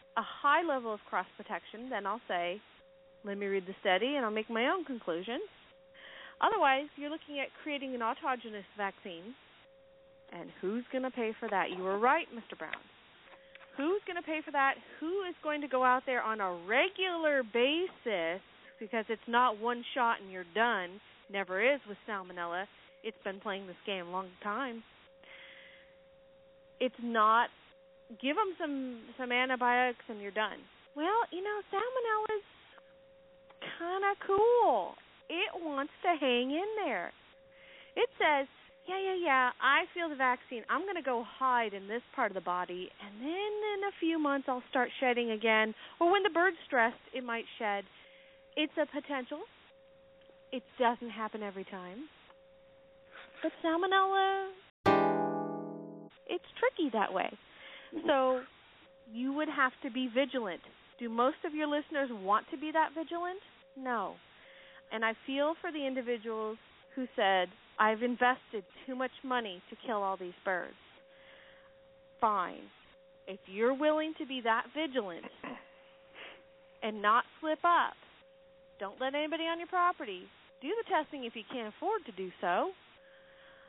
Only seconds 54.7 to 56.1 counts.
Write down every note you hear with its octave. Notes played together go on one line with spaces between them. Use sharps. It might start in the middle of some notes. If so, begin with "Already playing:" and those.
E3 G#3 D4 G4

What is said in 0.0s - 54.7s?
a high level of cross protection, then I'll say, let me read the study, and I'll make my own conclusions. Otherwise, you're looking at creating an autogenous vaccine, and who's going to pay for that? You were right, Mr. Brown. Who's going to pay for that? Who is going to go out there on a regular basis because it's not one shot and you're done. Never is with salmonella. It's been playing this game a long time. It's not give them some some antibiotics and you're done. Well, you know, salmonella's kind of cool. It wants to hang in there. It says, yeah, yeah, yeah, I feel the vaccine. I'm going to go hide in this part of the body, and then in a few months I'll start shedding again. Or when the bird's stressed, it might shed. It's a potential. It doesn't happen every time. But salmonella,